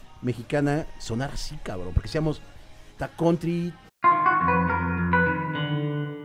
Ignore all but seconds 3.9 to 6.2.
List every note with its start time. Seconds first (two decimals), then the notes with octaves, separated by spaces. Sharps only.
4.04 F4
4.11 D#3
4.26 F#4
4.41 F2
4.48 B4
4.69 F2 A#4
4.98 F2
5.13 B4
5.26 D#3
5.55 D3